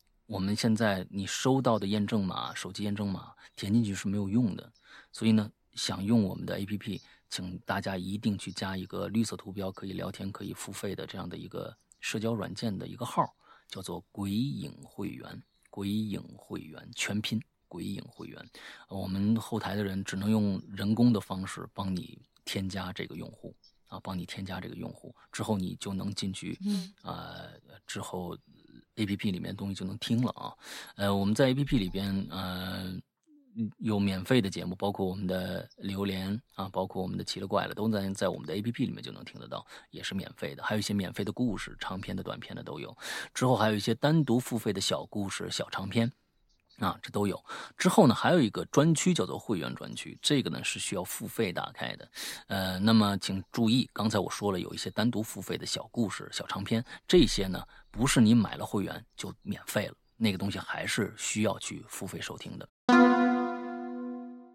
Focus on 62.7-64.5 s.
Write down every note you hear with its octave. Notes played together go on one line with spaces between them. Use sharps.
B3 F4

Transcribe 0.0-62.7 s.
我们现在你收到的验证码、手机验证码填进去是没有用的，所以呢，想用我们的 APP，请大家一定去加一个绿色图标可以聊天、可以付费的这样的一个社交软件的一个号，叫做“鬼影会员”，鬼影会员全拼鬼影会员，我们后台的人只能用人工的方式帮你添加这个用户。啊，帮你添加这个用户之后，你就能进去，嗯，呃，之后 A P P 里面东西就能听了啊。呃，我们在 A P P 里边，呃，有免费的节目，包括我们的榴莲啊，包括我们的奇了怪了，都在在我们的 A P P 里面就能听得到，也是免费的。还有一些免费的故事，长篇的、短篇的都有。之后还有一些单独付费的小故事、小长篇。啊，这都有。之后呢，还有一个专区叫做会员专区，这个呢是需要付费打开的。呃，那么请注意，刚才我说了有一些单独付费的小故事、小长篇，这些呢不是你买了会员就免费了，那个东西还是需要去付费收听的。